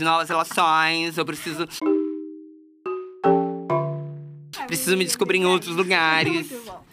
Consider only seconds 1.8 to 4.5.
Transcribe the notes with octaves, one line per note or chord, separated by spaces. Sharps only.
D#4 G4
F#4
F3 C#4 G4 A4 G5
D3 F4 E5 B5